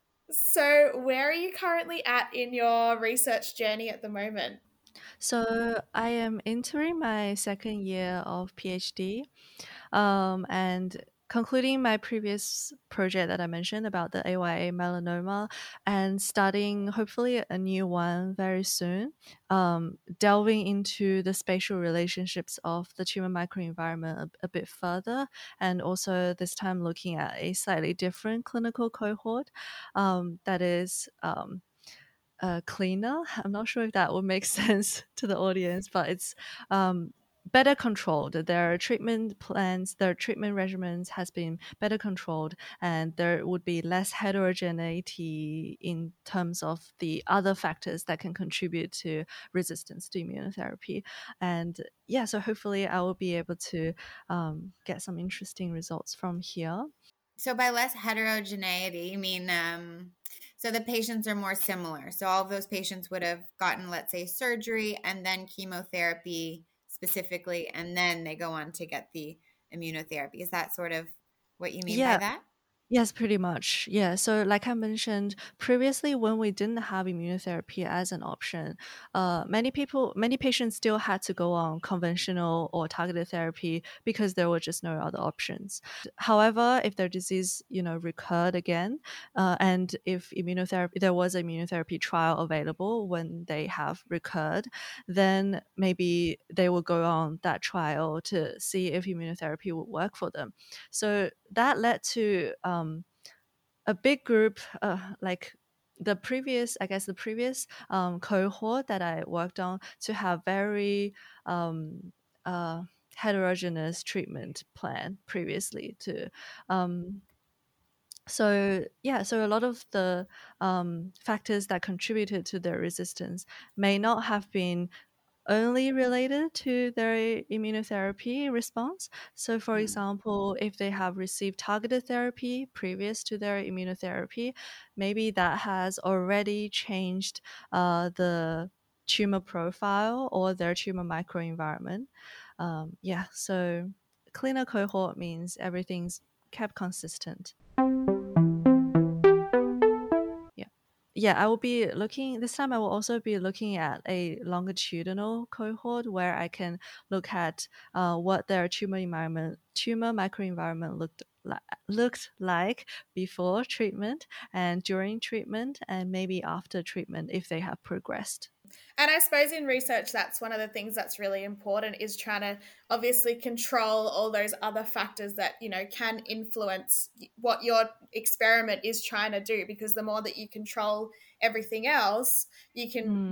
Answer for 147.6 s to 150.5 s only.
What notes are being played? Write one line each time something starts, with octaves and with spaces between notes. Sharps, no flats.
C4
G3
E3
C4
E3
G4
B3
A4
E4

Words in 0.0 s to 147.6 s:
So, where are you currently at in your research journey at the moment? So, I am entering my second year of PhD. Um, and concluding my previous project that I mentioned about the AYA melanoma and starting hopefully a new one very soon, um, delving into the spatial relationships of the tumor microenvironment a, a, bit further, and also this time looking at a slightly different clinical cohort um, that is. Um, uh, cleaner. I'm not sure if that would make sense to the audience, but it's um, better controlled. Their treatment plans, their treatment regimens has been better controlled, and there would be less heterogeneity in terms of the other factors that can contribute to resistance to immunotherapy. And yeah, so hopefully I will be able to um, get some interesting results from here. So by less heterogeneity, you mean um, so the patients are more similar. So all of those patients would have gotten, let's say, surgery and then chemotherapy specifically, and then they go on to get the immunotherapy. Is that sort of what you mean yeah. by that? Yes, pretty much. Yeah. So, like I mentioned previously, when we didn't have immunotherapy as an option, uh, many people, many patients still had to go on conventional or targeted therapy because there were just no other options. However, if their disease, you know, recurred again, uh, and if immunotherapy, there was an immunotherapy trial available when they have recurred, then maybe they will go on that trial to see if immunotherapy would work for them. So that led to um, a big group, uh, like the previous, I guess, the previous um, cohort that I worked on to have very um, uh, heterogeneous treatment plan previously to um, so yeah so a lot of the um, factors that contributed to their resistance may not have been only related to their immunotherapy response. So, for mm. example, if they have received targeted therapy previous to their immunotherapy, maybe that has already changed uh, the tumor profile or their tumor microenvironment. Um, yeah, so cleaner cohort means everything's kept consistent.